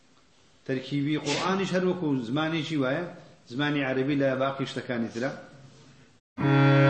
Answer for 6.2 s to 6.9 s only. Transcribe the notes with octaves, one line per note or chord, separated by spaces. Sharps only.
C#3 D#4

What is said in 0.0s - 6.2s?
تركيبي قرآن شدوكو زماني شوايا زماني عربي لا باقي اشتكاني تلا